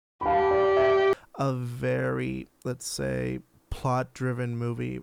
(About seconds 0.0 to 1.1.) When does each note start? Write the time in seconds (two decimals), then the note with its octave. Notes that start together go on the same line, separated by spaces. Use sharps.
0.21 B5
0.26 G4 F5 A5
0.51 D5 F5
0.76 E5 G5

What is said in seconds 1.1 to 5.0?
a very, let's say, plot driven movie.